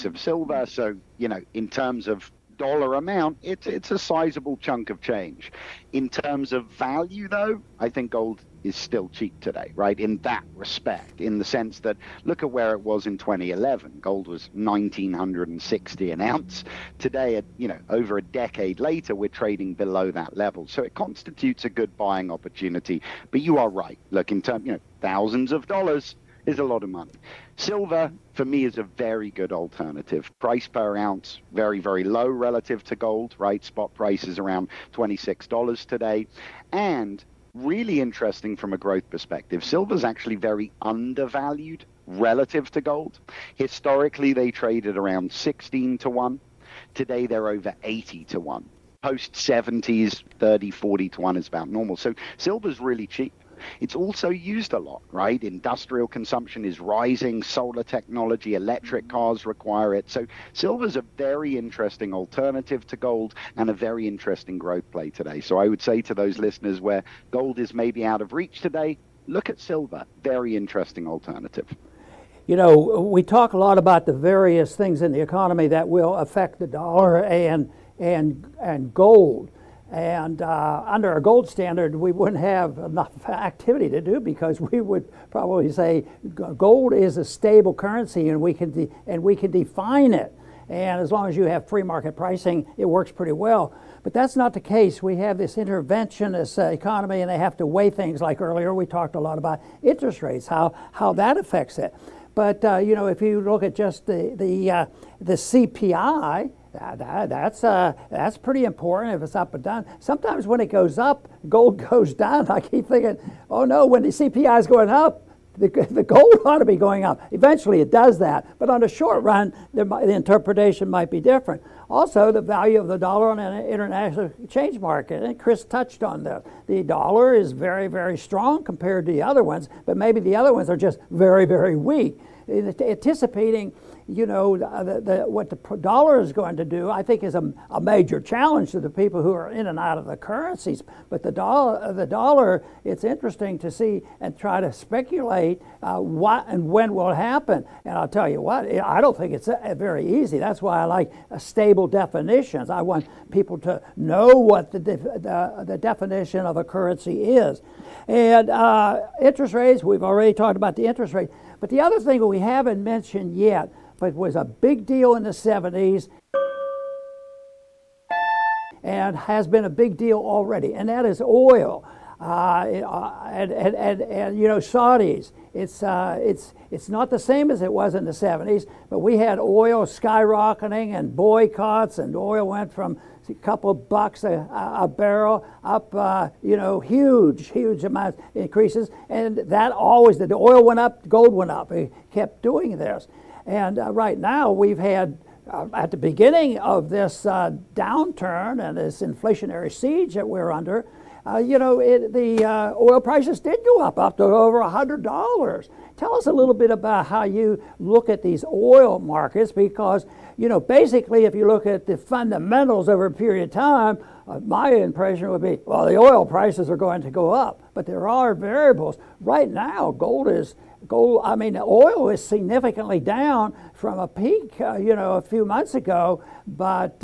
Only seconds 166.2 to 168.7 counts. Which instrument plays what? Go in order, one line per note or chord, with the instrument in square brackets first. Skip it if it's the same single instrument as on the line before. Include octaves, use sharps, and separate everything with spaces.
[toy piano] C#5 D6
[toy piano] F5 [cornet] A5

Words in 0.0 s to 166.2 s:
of silver. So, you know, in terms of dollar amount, it's it's a sizable chunk of change. In terms of value, though, I think gold is still cheap today, right? In that respect, in the sense that look at where it was in 2011. Gold was 1960 an ounce. Today, you know, over a decade later, we're trading below that level. So it constitutes a good buying opportunity. But you are right. Look, in terms, you know, thousands of dollars is a lot of money. Silver, for me, is a very good alternative. Price per ounce, very, very low relative to gold, right? Spot price is around $26 today. And really interesting from a growth perspective. Silver's actually very undervalued relative to gold. Historically, they traded around 16 to 1. Today, they're over 80 to 1. Post 70s, 30, 40 to 1 is about normal. So silver's really cheap. It's also used a lot, right? Industrial consumption is rising, solar technology, electric mm-hmm. cars require it. So silver's a very interesting alternative to gold and a very interesting growth play today. So I would say to those listeners where gold is maybe out of reach today, look at silver. Very interesting alternative. You know, we talk a lot about the various things in the economy that will affect the dollar and and and gold. And uh, under a gold standard, we wouldn't have enough activity to do because we would probably say gold is a stable currency and we can, de- and we can define it. And as long as you have free market pricing, it works pretty well. But that's not the case. We have this interventionist uh, economy, and they have to weigh things like earlier we talked a lot about interest rates, how, how that affects it. But uh, you know, if you look at just the the uh, the CPI, that, that, that's, uh, that's pretty important if it's up and down. Sometimes when it goes up, gold goes down. I keep thinking, oh no, when the CPI is going up, the, the gold ought to be going up. Eventually it does that, but on the short run, the interpretation might be different. Also, the value of the dollar on an international exchange market, and Chris touched on that. The dollar is very, very strong compared to the other ones, but maybe the other ones are just very, very weak. Anticipating you know, the, the, what the dollar is going to do, I think, is a, a, major challenge to the people who are in and out of the currencies. But the dollar, the dollar, it's interesting to see and try to speculate uh, what and when will happen. And I'll tell you what, I don't think it's uh, very easy. That's why I like uh, stable definitions. I want people to know what the, def- the, the, definition of a currency is. And uh, interest rates, we've already talked about the interest rate. But the other thing we haven't mentioned yet but was a big deal in the 70s